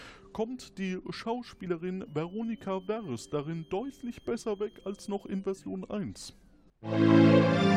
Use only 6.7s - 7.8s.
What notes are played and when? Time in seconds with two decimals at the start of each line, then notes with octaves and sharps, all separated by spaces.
6.81 A2 E3 C#4 C5
7.40 G2 G3 F5 D6 A6